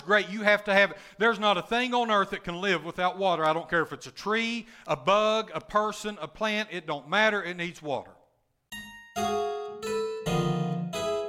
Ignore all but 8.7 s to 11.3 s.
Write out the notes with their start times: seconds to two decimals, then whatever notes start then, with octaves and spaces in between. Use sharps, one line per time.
8.72 A#5
9.16 F#4 G#4 F5
9.83 A4 B4
10.26 D3 D#3 F3 B3 F4
10.93 E4 G#4 B4